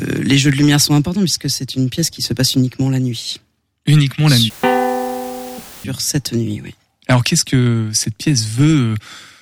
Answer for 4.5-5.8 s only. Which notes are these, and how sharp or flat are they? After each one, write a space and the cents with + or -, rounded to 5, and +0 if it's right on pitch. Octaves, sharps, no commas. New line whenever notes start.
B3 +25 G4 +0 A#5 -25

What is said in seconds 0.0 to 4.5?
les jeux de lumière sont importants puisque c'est une pièce qui se passe uniquement la nuit. Uniquement la nuit.